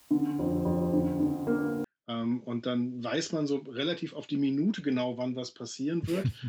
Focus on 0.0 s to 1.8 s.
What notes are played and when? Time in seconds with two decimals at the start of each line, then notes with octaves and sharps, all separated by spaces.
0.11 D3
0.39 F2
0.65 F2
0.93 D3
1.19 D3
1.47 A#3